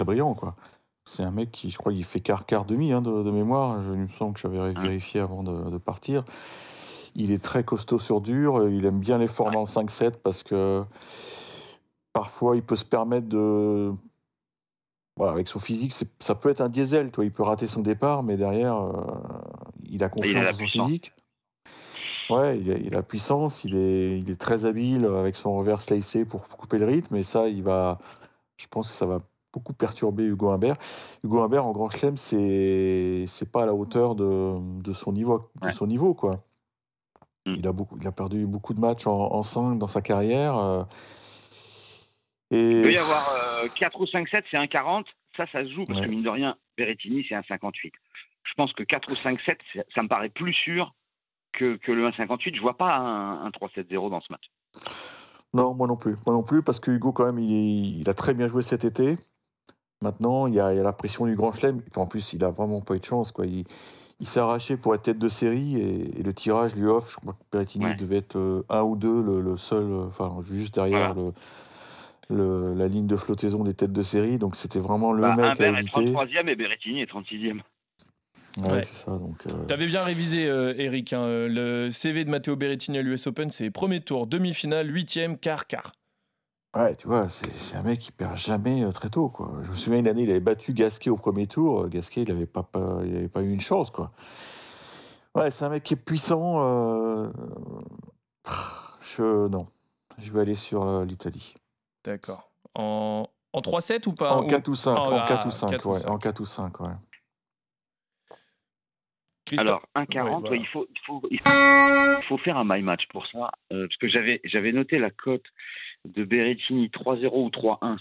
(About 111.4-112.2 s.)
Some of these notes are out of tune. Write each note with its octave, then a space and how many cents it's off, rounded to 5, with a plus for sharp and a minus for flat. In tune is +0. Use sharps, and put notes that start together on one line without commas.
C#4 +10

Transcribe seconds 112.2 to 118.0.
faut faire un my match pour ça. euh, parce que j'avais noté la cote de Berrettini 3-0 ou 3-1,